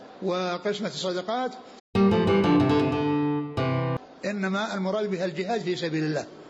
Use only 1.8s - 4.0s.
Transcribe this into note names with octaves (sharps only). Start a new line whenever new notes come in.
G3 A#3
F3 A3
E3 G3
D3 F3
C3
D3
C3
D3
C3 E3